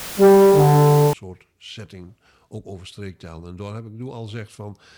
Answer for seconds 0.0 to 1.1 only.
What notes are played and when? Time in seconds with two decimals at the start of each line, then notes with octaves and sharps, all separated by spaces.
0.19 G3
0.55 D3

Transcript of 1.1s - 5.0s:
soort setting, ook over streektaal. En daar heb ik nu al gezegd van,